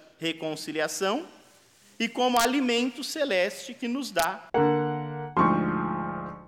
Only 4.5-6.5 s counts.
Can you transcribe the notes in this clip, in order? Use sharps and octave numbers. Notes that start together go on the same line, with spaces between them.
D3 A#3 F#5
D2 G#2 F3 C6 C#6